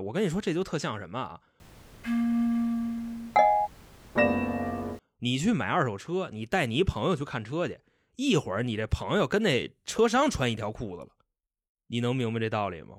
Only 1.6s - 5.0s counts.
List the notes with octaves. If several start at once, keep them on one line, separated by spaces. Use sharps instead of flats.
A#3
D#5 F#5 G#5
F#1 C#2 B3 D5 A#6 E7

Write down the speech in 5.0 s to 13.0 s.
你去买二手车，你带你一朋友去看车去，一会儿你这朋友跟那车商穿一条裤子了，你能明白这道理吗？